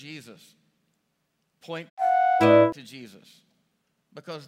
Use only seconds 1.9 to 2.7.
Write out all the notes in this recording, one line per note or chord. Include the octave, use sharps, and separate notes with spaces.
F5 F#5
A2 D4 E4 B4 D#5